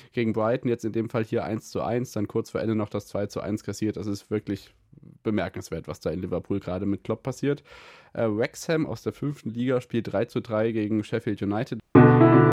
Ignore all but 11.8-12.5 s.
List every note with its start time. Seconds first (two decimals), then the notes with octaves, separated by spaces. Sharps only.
11.95 B2 D3 D4
12.21 E4
12.32 D3 D4